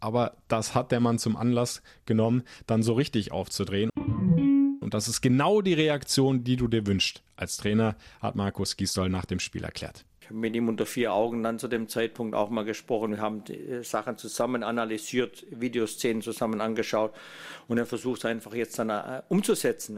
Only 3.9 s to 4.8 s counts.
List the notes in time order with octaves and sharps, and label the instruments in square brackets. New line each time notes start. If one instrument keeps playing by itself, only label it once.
[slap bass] D4
A2
F#3
E3
C#4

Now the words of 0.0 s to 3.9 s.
Aber das hat der Mann zum Anlass genommen, dann so richtig aufzudrehen.